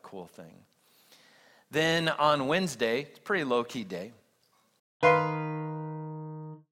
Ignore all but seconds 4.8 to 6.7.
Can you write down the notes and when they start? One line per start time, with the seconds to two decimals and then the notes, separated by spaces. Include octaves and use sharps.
5.03 D#3 B4 F5 C6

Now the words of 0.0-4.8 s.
cool thing. Then on Wednesday, it's a pretty low key day.